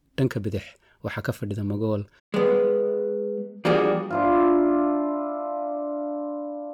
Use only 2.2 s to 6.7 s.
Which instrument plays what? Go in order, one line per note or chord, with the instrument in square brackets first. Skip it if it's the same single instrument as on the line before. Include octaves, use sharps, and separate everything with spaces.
[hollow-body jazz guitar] G#3 B3
F3 G3 A#3 D4 F#4 G#4
[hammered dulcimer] D4 E4 F4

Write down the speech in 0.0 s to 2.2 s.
dhanka bidix waxaa ka fadhida magool